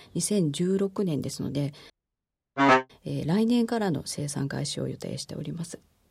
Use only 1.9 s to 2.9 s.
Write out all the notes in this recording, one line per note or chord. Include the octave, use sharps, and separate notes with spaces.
C#3
C3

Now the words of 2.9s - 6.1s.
えー、来年からの生産開始を予定しております。